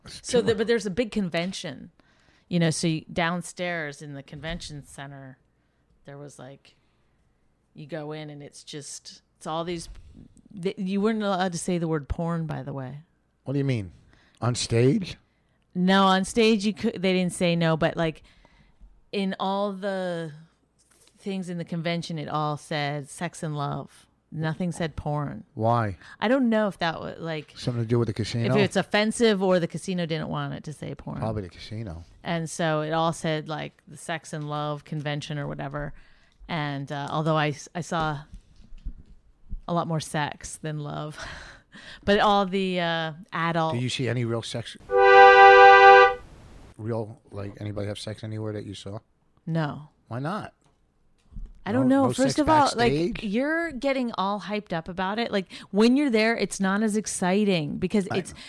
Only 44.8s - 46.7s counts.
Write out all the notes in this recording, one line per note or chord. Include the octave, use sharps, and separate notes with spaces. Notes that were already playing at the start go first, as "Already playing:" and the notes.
G4 B4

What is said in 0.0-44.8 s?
So, the, but there's a big convention, you know. So you, downstairs in the convention center, there was like, you go in and it's just it's all these. Th- You weren't allowed to say the word porn, by the way. what do you mean? On stage? No, on stage you could. They didn't say no, but like in all the things in the convention, it all said sex and love. Nothing said porn. Why? I don't know if that was like Something to do with the casino? if it's offensive or the casino didn't want it to say porn. Probably the casino. and so it all said like the sex and love convention or whatever and uh, although I, I saw a lot more sex than love but all the uh, adult Do you see any real sex?